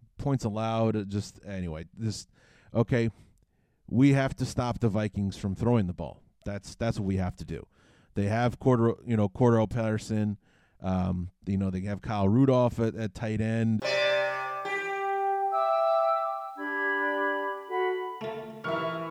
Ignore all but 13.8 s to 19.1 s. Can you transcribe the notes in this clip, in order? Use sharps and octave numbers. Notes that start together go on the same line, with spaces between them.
C3 D5
G4
E5 G5 D6 E6
D4 G4 B5 G#6
F#4 A4 B5
A3 F4
D#3 E3 E5 C#6 F6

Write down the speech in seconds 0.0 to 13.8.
points allowed, just anyway. This okay. We have to stop the Vikings from throwing the ball. That's that's what we have to do. They have quarter, you know, Cordarrelle Patterson. Um, you know, they have Kyle Rudolph at, at tight end.